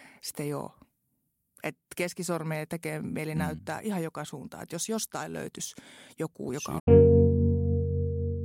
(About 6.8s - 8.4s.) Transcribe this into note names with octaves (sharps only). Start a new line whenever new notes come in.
F2 C#3 F#3 A#3